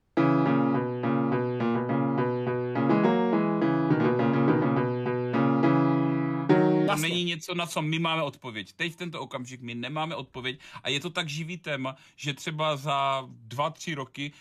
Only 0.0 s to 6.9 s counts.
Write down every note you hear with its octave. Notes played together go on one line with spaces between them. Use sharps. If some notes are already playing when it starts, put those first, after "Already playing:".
C#3 E3
A#2 C#3
B2
A#2 C#3
B2
A#2
B2
A#2 C#3
B2
B2
A#2 C#3
E3 G#3
F#3 A#3
E3 G#3
C#3 E3
B2 D#3
A#2
B2
A#2 C#3
A#2 C#3
B2 D#3
A#2 C#3
B2
B2
A#2 C#3
C#3 E3
D#3 F#3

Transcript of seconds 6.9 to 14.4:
Jasně. není něco, na co my máme odpověď. Teď v tento okamžik my nemáme odpověď a je to tak živý téma, že třeba za dva, tři roky